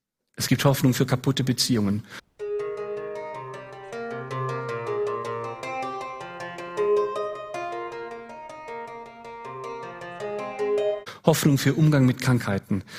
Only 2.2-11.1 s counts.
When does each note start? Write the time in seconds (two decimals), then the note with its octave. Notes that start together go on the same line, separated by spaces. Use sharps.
2.39 G#3
2.59 D#3
2.77 G#3
2.97 D#3
3.15 D#4
3.34 C3
3.54 G3
3.73 G3
3.93 A#3
4.11 C3
4.31 C3
4.49 A#3
4.69 A#2
4.87 G#3
5.07 A#2
5.25 A#2
5.44 C4
5.63 C4
5.83 G4
6.01 C4
6.21 F3
6.40 F3
6.58 F3
6.77 G#3
6.97 C5
7.16 D#5
7.35 D#5
7.54 F4
7.72 A#3
7.92 A#3
8.11 A#3
8.29 D#4
8.49 D#4
8.68 A#3
8.87 A#3
9.06 A#3
9.25 A#3
9.45 C3
9.64 A#3
9.83 F3
10.01 F3
10.20 G#3
10.39 C4
10.59 G#3
10.78 D#5